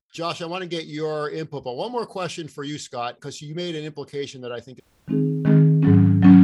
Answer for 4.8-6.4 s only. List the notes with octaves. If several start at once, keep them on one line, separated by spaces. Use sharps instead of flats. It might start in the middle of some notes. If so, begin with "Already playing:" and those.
D#3 G#3 C4 D#4 G#4
D#3 G#3 C4 D#4 G#4
G#2 F#3 C#4
F#3 C#4